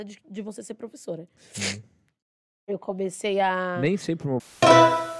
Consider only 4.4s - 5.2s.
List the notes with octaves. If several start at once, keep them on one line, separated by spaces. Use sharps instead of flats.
E4 F4 B4